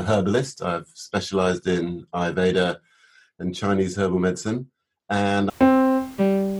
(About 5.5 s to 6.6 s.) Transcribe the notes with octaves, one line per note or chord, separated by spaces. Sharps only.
C4
G3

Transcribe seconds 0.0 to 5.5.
a herbalist. I've specialized in Ayurveda and Chinese herbal medicine. And